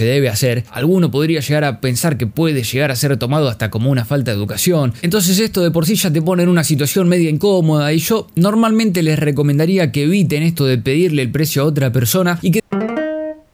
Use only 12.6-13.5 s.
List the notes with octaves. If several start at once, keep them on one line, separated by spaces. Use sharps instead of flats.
G3
A3
A#3
D#4